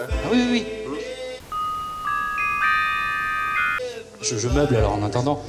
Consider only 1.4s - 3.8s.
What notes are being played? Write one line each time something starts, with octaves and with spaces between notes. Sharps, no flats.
D#6
D6 G#6
C7 D#7
D#6 G6 A6 A#6 D7
F6 F#6 C7 D#7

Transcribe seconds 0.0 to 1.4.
ah oui, oui, oui.